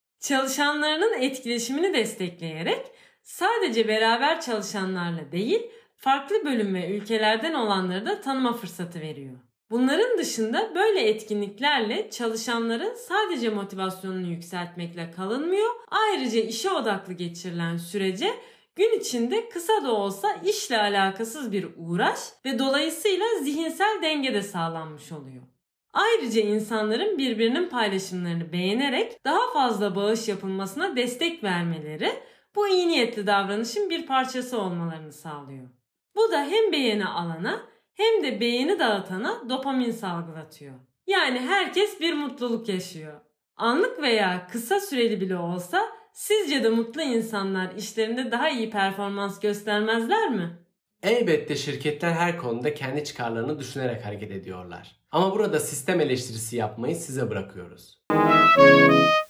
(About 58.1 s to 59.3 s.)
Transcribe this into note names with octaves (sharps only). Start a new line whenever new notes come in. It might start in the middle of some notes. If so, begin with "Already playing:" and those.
Already playing: E2 D#3 G#3
E5
E2 C#3 E3 G#3 C#5
D#5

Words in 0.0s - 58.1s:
Çalışanlarının etkileşimini destekleyerek sadece beraber çalışanlarla değil, farklı bölüm ve ülkelerden olanları da tanıma fırsatı veriyor. Bunların dışında böyle etkinliklerle çalışanların sadece motivasyonunu yükseltmekle kalınmıyor, ayrıca işe odaklı geçirilen sürece gün içinde kısa da olsa işle alakasız bir uğraş ve dolayısıyla zihinsel denge de sağlanmış oluyor. Ayrıca insanların birbirinin paylaşımlarını beğenerek daha fazla bağış yapılmasına destek vermeleri bu iyi niyetli davranışın bir parçası olmalarını sağlıyor. Bu da hem beğeni alana hem de beğeni dağıtana dopamin salgılatıyor. Yani herkes bir mutluluk yaşıyor. Anlık veya kısa süreli bile olsa sizce de mutlu insanlar işlerinde daha iyi performans göstermezler mi? Elbette şirketler her konuda kendi çıkarlarını düşünerek hareket ediyorlar. Ama burada sistem eleştirisi yapmayı size bırakıyoruz.